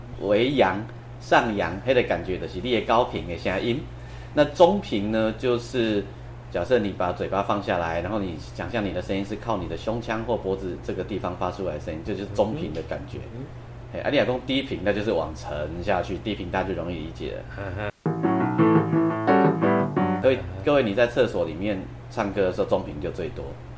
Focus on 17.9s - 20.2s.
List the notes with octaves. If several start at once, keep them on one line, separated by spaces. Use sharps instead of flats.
A1
A2 F#3 C#4
B1
A2 E3 A3
A1
A2 E3
A2
G3 C#4 F#4 A4
A1
A2 G3 B3 E4
G1
G2 F#3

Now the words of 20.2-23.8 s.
各位各位，你在厕所里面唱歌的时候，中频就最多，